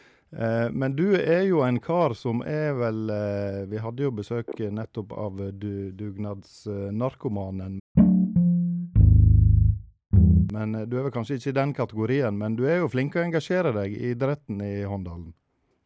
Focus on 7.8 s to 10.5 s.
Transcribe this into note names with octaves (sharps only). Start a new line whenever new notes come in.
F#3 A3 C#4 D4
F3
G#1 D#2
E2 G2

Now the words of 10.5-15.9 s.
Men du er vel kanskje ikke i den kategorien. Men du er jo flink å engasjere deg i idretten i Håndalen.